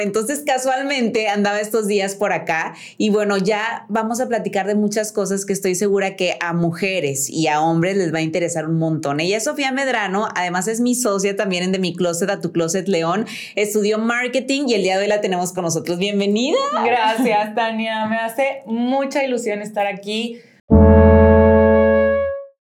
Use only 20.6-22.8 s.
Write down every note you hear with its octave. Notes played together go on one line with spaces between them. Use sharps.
E2 G#3 A3 D4 C#5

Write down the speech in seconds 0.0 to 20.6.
Entonces, casualmente andaba estos días por acá y bueno, ya vamos a platicar de muchas cosas que estoy segura que a mujeres y a hombres les va a interesar un montón. Ella es Sofía Medrano, además es mi socia también en De Mi Closet a Tu Closet León. Estudió marketing y el día de hoy la tenemos con nosotros. Bienvenida. Gracias, Tania. Me hace mucha ilusión estar aquí